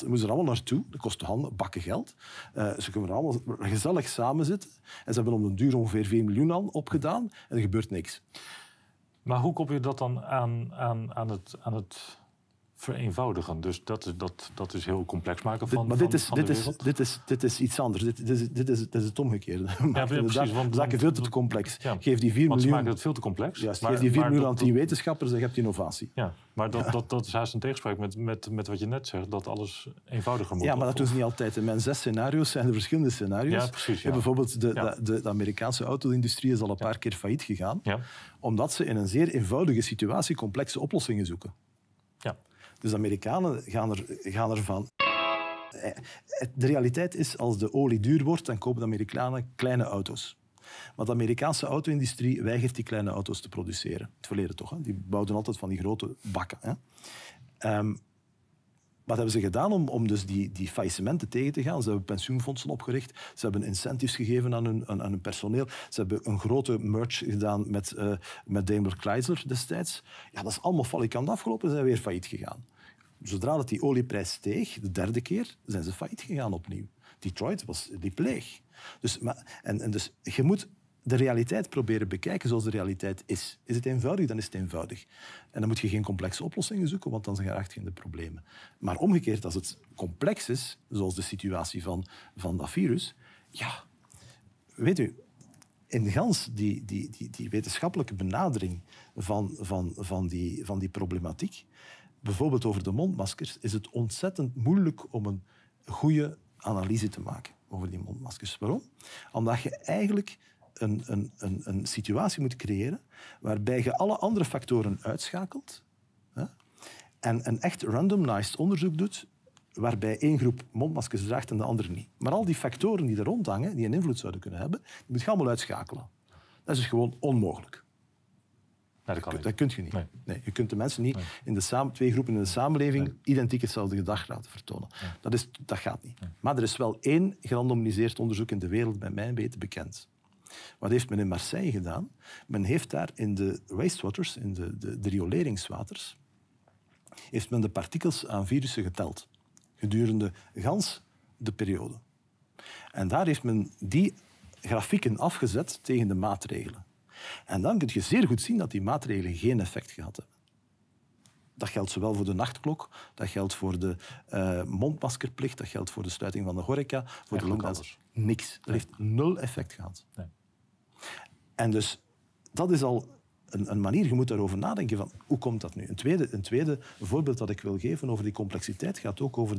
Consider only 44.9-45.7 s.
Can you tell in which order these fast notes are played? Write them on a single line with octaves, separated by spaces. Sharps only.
C#5 C5 E4 G#4 E5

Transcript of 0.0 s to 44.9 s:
Dan moeten ze er allemaal naartoe. Dat kost handen, bakken geld. Uh, ze kunnen er allemaal gezellig samen zitten en ze hebben om de duur ongeveer 4 miljoen aan opgedaan en er gebeurt niks. Maar hoe koppel je dat dan aan, aan, aan, het, aan het vereenvoudigen. Dus dat, is- dat, dat is heel complex maken van, maar dit is, van dit, de is, dit, is, dit is iets anders. Dit, dit, is, dit, is, dit is het omgekeerde. Ja, precies, want- zaken veel te complex. Ja, Geef die 4 Want ze maken miljoen, het veel te complex. juist, Maar- geef die 4 maar miljoen aan 10 wetenschappers en je hebt innovatie. Ja, maar dat, Dat, dat is haast een tegenspraak met, met, met wat je net zegt, dat alles eenvoudiger moet. Ja, maar dat doen ze niet altijd. In mijn zes scenario's zijn er verschillende scenario's. Ja, precies, ja. Bijvoorbeeld de, de, de, de Amerikaanse auto-industrie is al een paar keer failliet gegaan, Ja, omdat ze in een zeer eenvoudige situatie complexe oplossingen zoeken. Dus de Amerikanen gaan, er, gaan ervan...